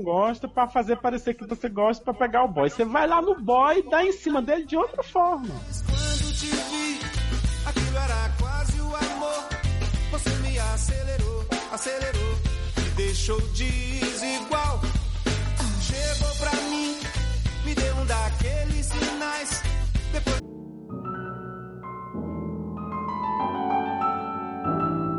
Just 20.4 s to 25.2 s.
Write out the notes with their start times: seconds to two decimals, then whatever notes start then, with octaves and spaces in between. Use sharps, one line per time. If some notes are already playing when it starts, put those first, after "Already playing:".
Already playing: D#2 D#3 F#3 A3
20.89 C2 B2 F#3 D#6
21.05 E6
21.14 F#6
21.25 E6
21.83 C6
22.14 E1 E2 D#3 A3
22.77 D#6
22.92 C6
23.08 B5
23.23 A5
23.39 F#2 F#3 A3 G5
23.54 F#5
23.70 G5
23.85 A5
24.01 E6
24.64 A1 G2 E3 G3 E6
24.80 E6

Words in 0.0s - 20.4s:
gosta pra fazer parecer que você gosta pra pegar o boy. Você vai lá no boy e dá em cima dele de outra forma. Quando te vi, aquilo era quase o amor. Você me acelerou, acelerou, me deixou desigual. Depois